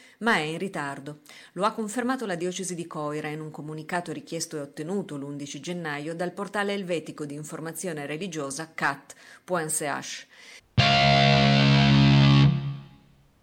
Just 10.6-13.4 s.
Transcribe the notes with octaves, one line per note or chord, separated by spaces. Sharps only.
C#2 F5